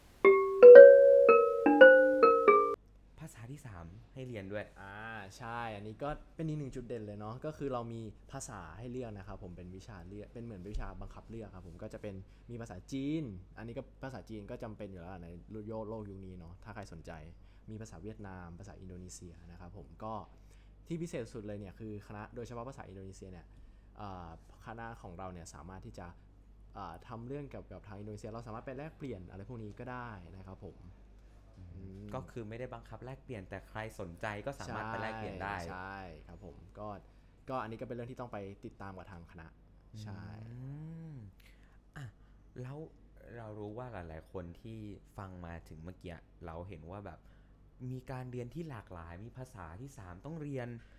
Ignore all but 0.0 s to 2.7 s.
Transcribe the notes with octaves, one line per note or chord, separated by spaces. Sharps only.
G4
B4
C#5
A#4
D4
C5
A#4
G#4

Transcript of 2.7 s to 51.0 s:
ภาษาที่ 3 ให้เรียนด้วย อ่า ใช่ อันนี้ก็เป็นอีกหนึ่งจุดเด่นเลยเนาะ ก็คือเรามีภาษาให้เลือกนะครับผม เป็นวิชาเลือก เป็นเหมือนวิชาบังคับเลือกครับผม ก็จะเป็นมีภาษาจีนอันนี้ก็ภาษาจีนก็จำเป็นอยู่แล้วในโลโลกยุคนี้เนาะ ถ้าใครสนใจมีภาษาเวียดนาม ภาษาอินโดนีเซียนะครับผม ก็ที่พิเศษสุดเลยเนี่ยคือคณะ โดยเฉพาะภาษาอินโดนีเซียเนี่ยคณะของเราเนี่ยสามารถที่จะอ่าทำเรื่องเกี่ยวกับทางอินโดนีเซียเราสามารถไปแลกเปลี่ยนอะไรพวกนี้ก็ได้นะครับผมอืมก็คือไม่ได้บังคับแลกเปลี่ยนแต่ใครสนใจก็สามารถไปแลกเปลี่ยนได้ใช่ครับผมก็ก็อันนี้ก็เป็นเรื่องที่ต้องไปติดตามกับทางคณะใช่อืมอะแล้วเรารู้ว่าหลาย ๆ คนที่ฟังมาถึงเมื่อกี้เราเห็นว่าแบบ มีการเรียนที่หลากหลายมีภาษาที่ 3 ต้องเรียน